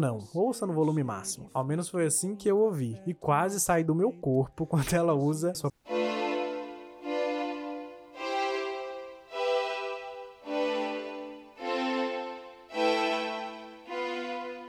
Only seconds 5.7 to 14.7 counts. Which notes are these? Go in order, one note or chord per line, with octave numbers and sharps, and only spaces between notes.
A3 D4 F4 B4
D4 F4 B4
E4 G4 C5
G4 B4 E5
A3 D4 G4 B4
C4 F4 A4
A3 E4 B4 E5 G5
B3 F4 B4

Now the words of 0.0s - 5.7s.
não, ouça no volume máximo. Ao menos foi assim que eu ouvi. E quase saí do meu corpo quando ela usa sua